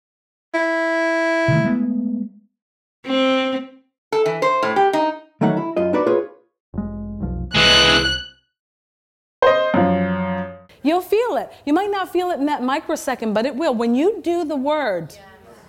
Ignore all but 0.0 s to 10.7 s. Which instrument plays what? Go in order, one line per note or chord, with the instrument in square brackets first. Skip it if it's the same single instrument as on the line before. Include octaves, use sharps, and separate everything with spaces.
[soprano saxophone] E4
[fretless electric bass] C3 D#3 A3
G#3 A3 B3
[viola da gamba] C4
[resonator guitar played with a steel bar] A4
E3
C5
A2
G4
D#4
[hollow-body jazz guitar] D#3 E3 F#3 A3 D#4 F#5
E4
F#2 F4 D#5
D4 D#4 F#4 B4 D5
F4 G#4 B4 C#5
[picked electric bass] F1 G#3
F1 B1 F3
[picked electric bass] C2 [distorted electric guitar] E3 G#3 [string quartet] F#6
[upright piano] C5 D#5
F#2 F3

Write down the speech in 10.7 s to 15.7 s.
You'll feel it. You might not feel it in that microsecond, but it will. When you do the word,